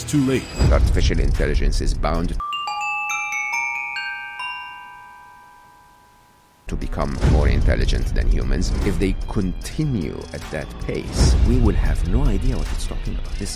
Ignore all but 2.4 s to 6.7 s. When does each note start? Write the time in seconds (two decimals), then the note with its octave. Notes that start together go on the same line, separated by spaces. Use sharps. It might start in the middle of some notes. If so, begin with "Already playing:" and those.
Already playing: D6
2.53 F7
2.67 G#5
2.81 E7
3.10 E6 D7
3.32 C#7
3.53 A#5 D7
3.75 D#7
3.96 G6 F7
4.39 B5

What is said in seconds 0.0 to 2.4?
too late. Artificial intelligence is bound